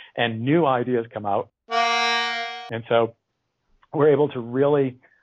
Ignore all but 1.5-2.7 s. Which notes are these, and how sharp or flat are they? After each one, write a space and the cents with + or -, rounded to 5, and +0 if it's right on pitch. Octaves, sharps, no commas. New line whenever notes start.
A#3 +0 F#5 -10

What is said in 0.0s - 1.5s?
and new ideas come out.